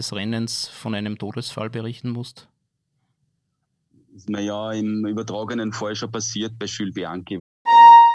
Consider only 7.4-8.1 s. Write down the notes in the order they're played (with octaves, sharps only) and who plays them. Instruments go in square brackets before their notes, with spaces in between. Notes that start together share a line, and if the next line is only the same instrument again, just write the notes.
[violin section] A#5